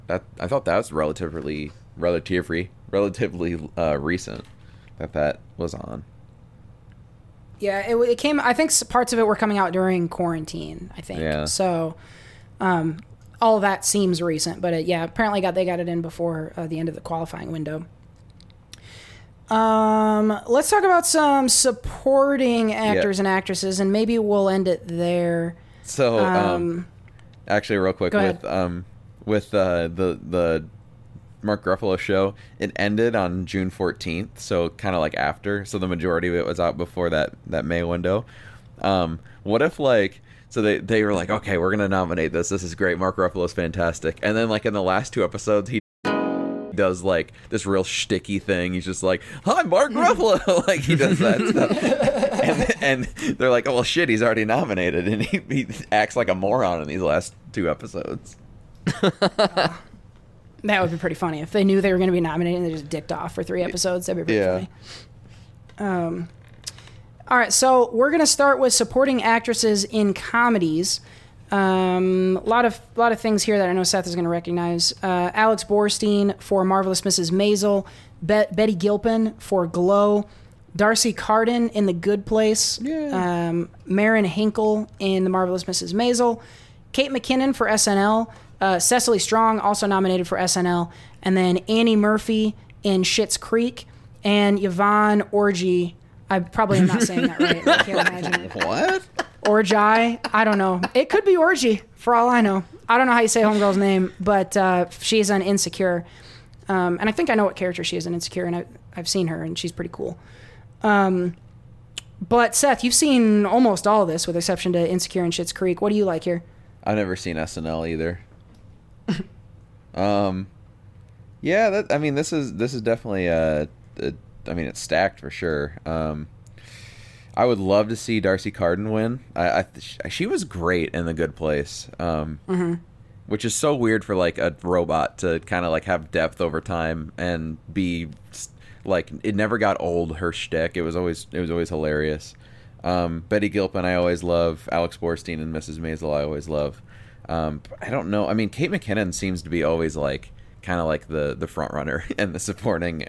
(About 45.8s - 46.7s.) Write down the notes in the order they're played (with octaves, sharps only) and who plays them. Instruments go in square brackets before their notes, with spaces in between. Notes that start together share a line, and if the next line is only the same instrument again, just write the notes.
[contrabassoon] F#1 [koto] G#3 B3